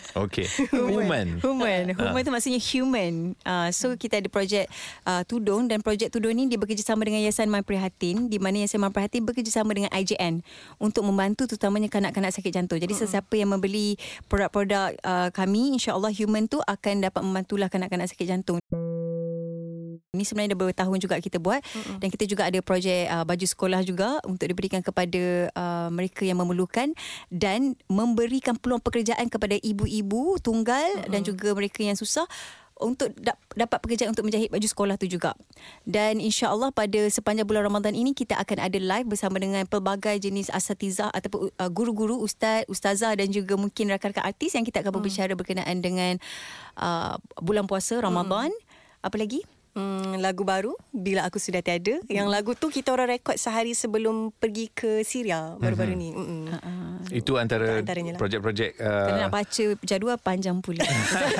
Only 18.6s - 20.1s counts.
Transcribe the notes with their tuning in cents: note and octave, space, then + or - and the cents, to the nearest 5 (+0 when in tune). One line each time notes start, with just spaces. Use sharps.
E3 +25